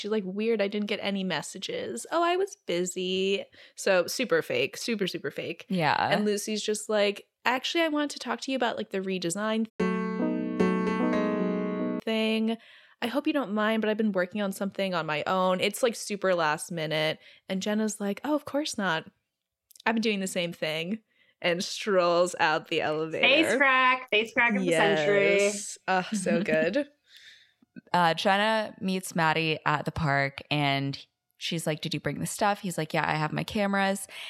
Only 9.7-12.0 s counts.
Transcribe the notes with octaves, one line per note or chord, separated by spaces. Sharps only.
F#3 A3
B3 D#4
F#3 A3
A3
B3 D#4
G#3
F#3
B3 D#4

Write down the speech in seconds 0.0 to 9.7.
She's like, Weird, I didn't get any messages. Oh, I was busy. So super fake, super, super fake. Yeah. And Lucy's just like, actually, I wanted to talk to you about like the redesign